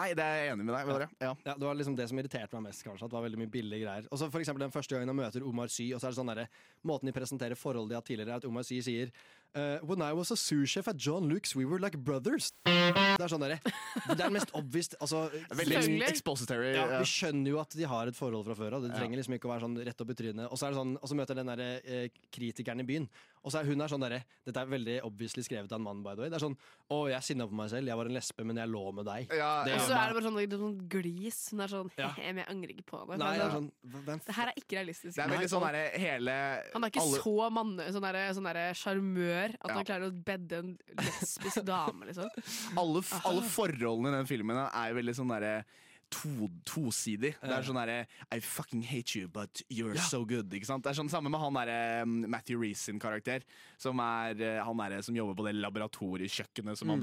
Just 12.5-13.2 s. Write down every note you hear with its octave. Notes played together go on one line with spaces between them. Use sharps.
F3
G3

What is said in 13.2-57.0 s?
Det er sånn derre Det er mest obvious altså, Veldig Selvfølgelig. expository. ja, ja. Vi skjønner jo at de har et forhold fra før av. Det trenger liksom ikke å være sånn rett opp i trynet. Og så er det sånn Og så møter den derre eh, kritikeren i byen, Og så er hun er sånn derre Dette er veldig obviously skrevet av en mann, by the way. Det er sånn Å, jeg er sinna på meg selv. Jeg var en lesbe, men jeg lå med deg. Ja, Det Og så er det bare sånn, det er sånn glis. Hun er sånn Ja. Men jeg angrer ikke på det. Nei, det er sånn hvem det her er ikke realistisk. Det er veldig sånn derre hele Han er ikke alle- så manne, sånn derre sånn derre sjarmør at Ja. han klarer å bedde en lesbisk dame, liksom. alle, alle forholdene i den filmen er veldig sånn derre to, tosidig. Det er sånn derre I fucking hate you, but you're Ja. so good. Ikke sant? Det er sånn samme med han derre um, Matthew Reece sin karakter. Som er eh, han derre som jobber på det laboratoriekjøkkenet som han Mm.